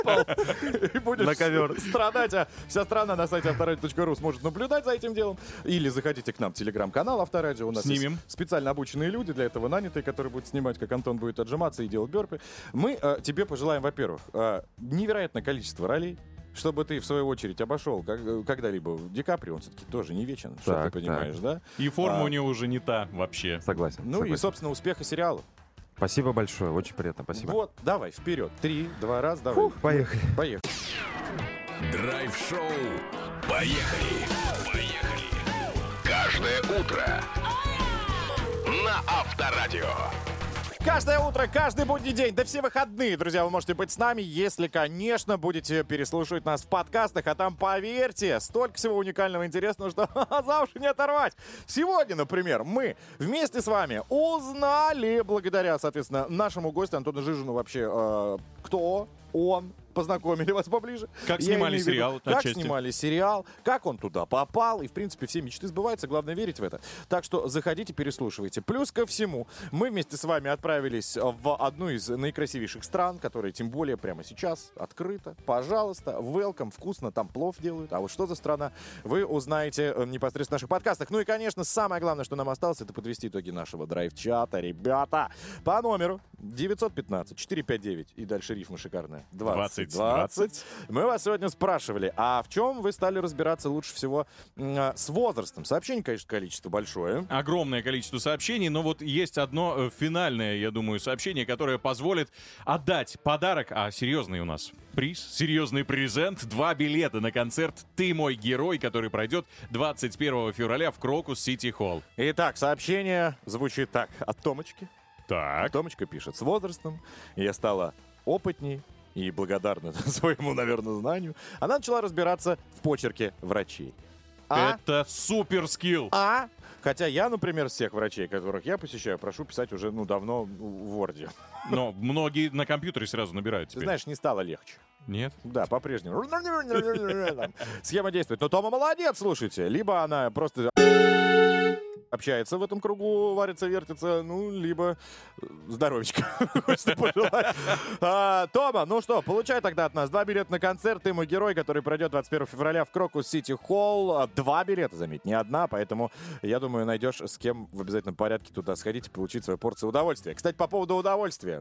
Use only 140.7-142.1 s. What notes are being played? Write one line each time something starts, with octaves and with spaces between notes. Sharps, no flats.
F#3 C#4 G#4 A4 F#5